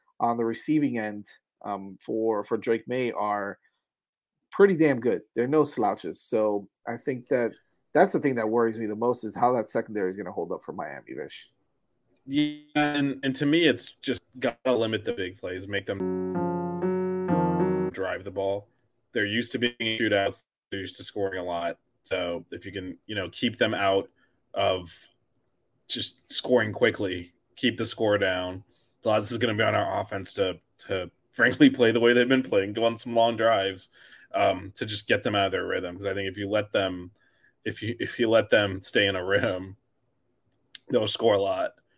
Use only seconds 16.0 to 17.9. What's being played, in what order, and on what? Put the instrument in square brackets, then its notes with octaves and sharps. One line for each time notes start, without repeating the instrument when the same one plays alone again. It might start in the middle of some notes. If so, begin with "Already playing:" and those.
Already playing: [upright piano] F#2 C#3 F#3
F#2 C#3 F3
F#3
F2 D#3 F3
F#3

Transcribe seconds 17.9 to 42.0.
drive the ball. They're used to being shootouts. They're used to scoring a lot so if you can, you know, keep them out of just scoring quickly, keep the score down. A lot this is going to be on our offense to to frankly play the way they've been playing, go on some long drives um, to just get them out of their rhythm. Because I think if you let them, if you if you let them stay in a rhythm, they'll score a lot.